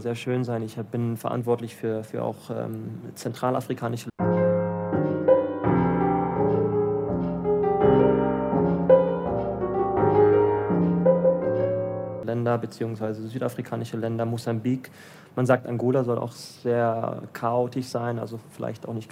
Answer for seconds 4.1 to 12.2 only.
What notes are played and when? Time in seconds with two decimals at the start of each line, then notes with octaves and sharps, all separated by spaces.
4.19 G#2 F3 C5
4.37 C5
4.92 G2 D#3 F#3
5.28 B4
5.64 D2 C3 F3
6.00 G4
6.36 A2 E3 G3 G#4
6.54 A4
6.72 G#4
7.08 C2 C3 F3
7.44 G#4
7.63 G4
7.80 C2 C3 D#3 G3 G#4
7.99 A#4
8.52 E2 C#3 F3
8.89 B4
9.07 A#4
9.25 C2 A#2 G3
9.61 F#4
9.74 G4
9.79 F#4
9.97 G#2 D#3 F#3 G4
10.15 G#4
10.33 A#4
10.69 F2 D3 F3
11.06 B4
11.24 B4
11.42 A2 F#3 C5
11.60 C#5